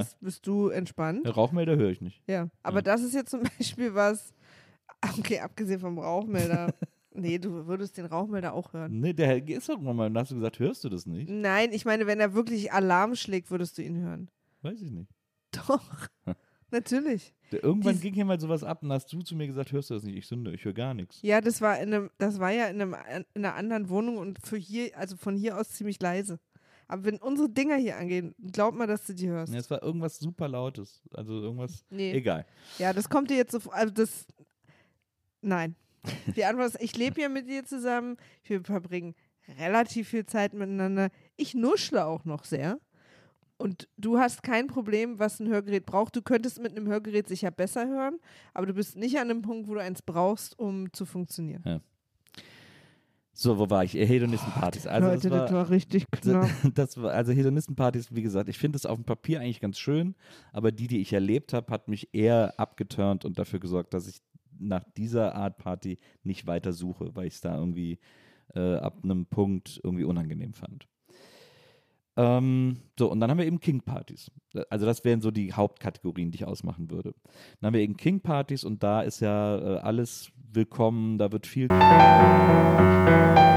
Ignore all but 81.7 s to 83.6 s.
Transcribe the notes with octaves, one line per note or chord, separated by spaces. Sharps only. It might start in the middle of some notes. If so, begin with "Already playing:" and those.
Already playing: F#2
A5
E3
G5
F#2
E3
F#2
E3
G5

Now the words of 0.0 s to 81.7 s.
ist, bist du entspannt. Rauchmelder höre ich nicht. Ja, aber das ist jetzt zum Beispiel was, okay, abgesehen vom Rauchmelder. nee, du würdest den Rauchmelder auch hören. Nee, der ist irgendwann mal, und hast du gesagt, hörst du das nicht? Nein, ich meine, wenn er wirklich Alarm schlägt, würdest du ihn hören. Weiß ich nicht. Doch, natürlich. Der, irgendwann Dies- ging hier mal sowas ab und hast du zu mir gesagt, hörst du das nicht? Ich nö, ich höre gar nichts. Ja, das war in einem, das war ja in, einem, in einer anderen Wohnung und für hier, also von hier aus ziemlich leise. Aber wenn unsere Dinger hier angehen, glaub mal, dass du die hörst. Ja, es war irgendwas super Lautes. Also irgendwas, Nee. egal. Ja, das kommt dir jetzt so, vor- also das, nein. Die Antwort ist, ich lebe ja mit dir zusammen, wir verbringen relativ viel Zeit miteinander. Ich nuschle auch noch sehr. Und du hast kein Problem, was ein Hörgerät braucht. Du könntest mit einem Hörgerät sicher besser hören, aber du bist nicht an einem Punkt, wo du eins brauchst, um zu funktionieren. So, wo war ich? Hedonistenpartys. Also Leute, das war, richtig knapp. das war, also Hedonistenpartys, wie gesagt, ich finde es auf dem Papier eigentlich ganz schön, aber die, die ich erlebt habe, hat mich eher abgeturnt und dafür gesorgt, dass ich nach dieser Art Party nicht weiter suche, weil ich es da irgendwie äh, ab einem Punkt irgendwie unangenehm fand. Ähm, so, und dann haben wir eben King-Partys. Also das wären so die Hauptkategorien, die ich ausmachen würde. Dann haben wir eben King-Partys und da ist ja äh, alles willkommen, da wird viel